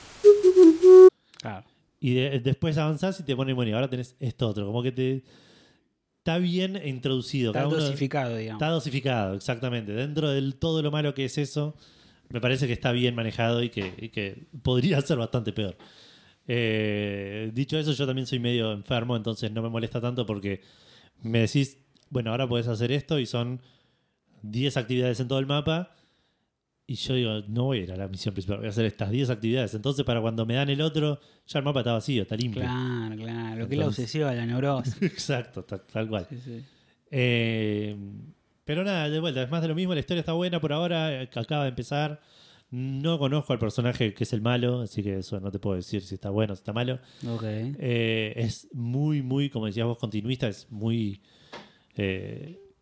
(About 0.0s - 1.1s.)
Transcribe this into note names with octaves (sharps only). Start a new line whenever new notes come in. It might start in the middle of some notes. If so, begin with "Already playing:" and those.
G#4
F#4
F#4
E4
F#4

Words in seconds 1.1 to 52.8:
Claro. Y de- después avanzás y te pone: Bueno, y ahora tenés esto otro. Como que te. Está bien introducido. Está cada uno- dosificado, digamos. Está dosificado, exactamente. Dentro de todo lo malo que es eso, me parece que está bien manejado y que, y que podría ser bastante peor. Eh, dicho eso, yo también soy medio enfermo, entonces no me molesta tanto porque me decís, bueno, ahora podés hacer esto y son 10 actividades en todo el mapa. Y yo digo, no voy a ir a la misión principal, voy a hacer estas 10 actividades. Entonces, para cuando me dan el otro, ya el mapa está vacío, está limpio. Claro, claro. Lo que es la obsesiva, la neurosis. Exacto, ta- tal cual. Sí, sí. Eh, pero nada, de vuelta, es más de lo mismo. La historia está buena por ahora, eh, acaba de empezar. No conozco al personaje que es el malo, así que eso no te puedo decir si está bueno o si está malo. Ok. Eh, es muy, muy, como decías vos, continuista. Es muy. eh,